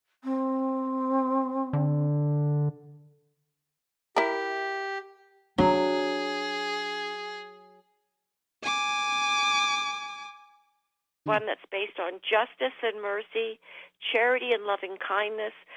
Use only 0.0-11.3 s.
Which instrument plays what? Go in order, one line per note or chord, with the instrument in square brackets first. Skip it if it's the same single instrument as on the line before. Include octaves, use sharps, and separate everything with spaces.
[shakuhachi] C4
[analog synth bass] D3
[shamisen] E4 A#4 [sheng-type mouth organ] G4
[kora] F#3 [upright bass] D4 [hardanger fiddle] G#4
[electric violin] G#5 D6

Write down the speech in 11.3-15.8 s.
one that's based on justice and mercy, charity and loving kindness.